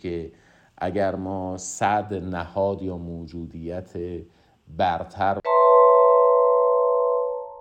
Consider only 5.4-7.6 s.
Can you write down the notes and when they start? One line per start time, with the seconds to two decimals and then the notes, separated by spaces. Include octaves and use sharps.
5.45 B4 C#5 E5 A5 A#5 C6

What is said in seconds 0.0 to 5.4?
که اگر ما صد نهاد یا موجودیت برتر